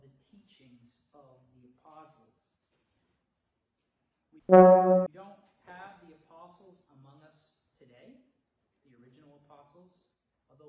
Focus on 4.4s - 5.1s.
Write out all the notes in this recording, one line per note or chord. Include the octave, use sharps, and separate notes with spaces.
F#3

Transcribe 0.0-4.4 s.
the teachings of the apostles. We